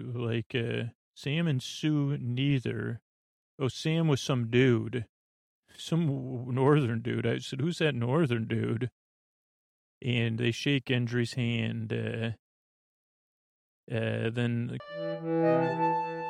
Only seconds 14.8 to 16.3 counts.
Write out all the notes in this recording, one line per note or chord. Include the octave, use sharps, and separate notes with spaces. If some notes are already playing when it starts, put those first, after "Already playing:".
Already playing: D5
E3
E3
C3 D#5
A5
E3
A5
E3